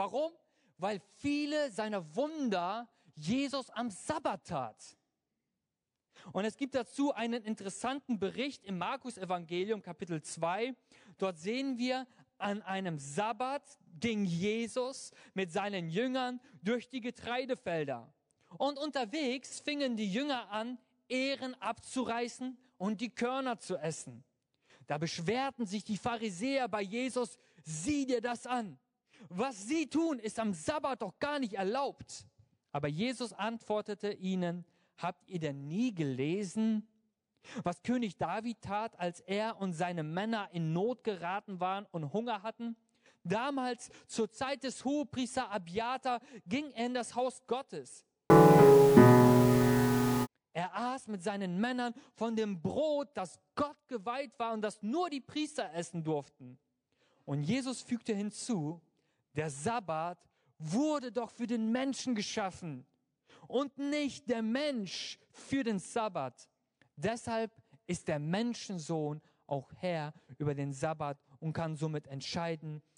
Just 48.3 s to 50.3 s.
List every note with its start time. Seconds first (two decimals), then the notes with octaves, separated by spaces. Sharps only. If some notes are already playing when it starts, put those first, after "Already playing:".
Already playing: D3 E3 F#3
48.59 C#3
48.97 B2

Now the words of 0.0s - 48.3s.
Warum? Weil viele seiner Wunder Jesus am Sabbat tat. Und es gibt dazu einen interessanten Bericht im Markus Evangelium Kapitel 2. Dort sehen wir, an einem Sabbat ging Jesus mit seinen Jüngern durch die Getreidefelder. Und unterwegs fingen die Jünger an, Ehren abzureißen und die Körner zu essen. Da beschwerten sich die Pharisäer bei Jesus, sieh dir das an. Was sie tun, ist am Sabbat doch gar nicht erlaubt. Aber Jesus antwortete ihnen, habt ihr denn nie gelesen, was König David tat, als er und seine Männer in Not geraten waren und Hunger hatten? Damals, zur Zeit des Hohepriester Abiata, ging er in das Haus Gottes.